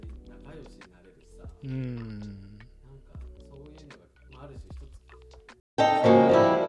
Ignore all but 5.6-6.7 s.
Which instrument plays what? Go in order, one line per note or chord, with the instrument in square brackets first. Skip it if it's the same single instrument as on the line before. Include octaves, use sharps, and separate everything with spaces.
[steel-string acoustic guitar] D#4 A4 G5
C#3 F3 G#3 A#3 F#4
F3 G3 E4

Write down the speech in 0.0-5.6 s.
仲良しになれるしさ、うん。なんかそういうのが、まあ、ある種一